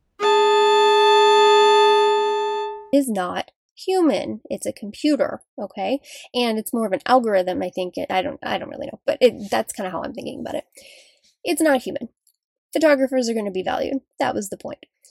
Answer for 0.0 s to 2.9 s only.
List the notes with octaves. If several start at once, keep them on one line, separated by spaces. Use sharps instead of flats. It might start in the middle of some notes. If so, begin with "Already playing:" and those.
G#4 A5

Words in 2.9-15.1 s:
is not human. It's a computer okay? And it's more of an algorithm i think. I don't i don't really know but it, that's kind of how i'm thinking about it. It's not human. Photographers are going to be valued. That was the point.